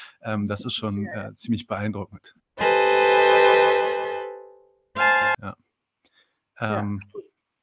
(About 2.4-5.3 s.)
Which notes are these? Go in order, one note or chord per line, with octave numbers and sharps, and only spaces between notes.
G4 A4 B4 C5 D#5 G#5
C5 F5 G#5 A5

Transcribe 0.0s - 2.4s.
Ähm, das ist schon äh, ziemlich beeindruckend.